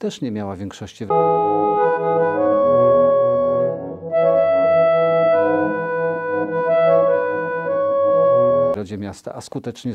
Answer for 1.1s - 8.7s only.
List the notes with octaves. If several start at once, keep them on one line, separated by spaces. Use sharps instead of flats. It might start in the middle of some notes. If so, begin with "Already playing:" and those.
Already playing: E3 G#4
G#2
G#2
E3
E3
E3 B4
E3 G#4
G#2
B4
G#2
E2 C#5
E2
B2
E2
B2
B2
E2
B2
E3
F#2
E3
E3
E3 E5
F#2 C#5
E5
F#2
E3
E3
E3
G#2
G#2
G#2 B4
E3
E3
E3
E3
G#2
G#2
E3
E3 B4
E3 E5
E3
G#2 C#5
G#2 B4
G#2
E3
E3
G#2 C#5
G#2
G#2
E3
B2
E2
B2